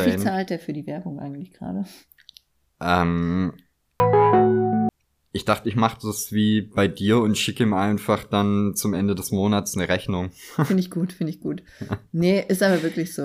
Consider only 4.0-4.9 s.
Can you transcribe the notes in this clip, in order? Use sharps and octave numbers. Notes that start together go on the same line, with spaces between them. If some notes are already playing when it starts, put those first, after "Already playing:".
Already playing: A2 E3 B4 F#5 B5
G#4 G#5
A3 F#4 F#5
A3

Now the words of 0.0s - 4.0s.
Wie viel zahlt der für die Werbung eigentlich gerade? Ähm,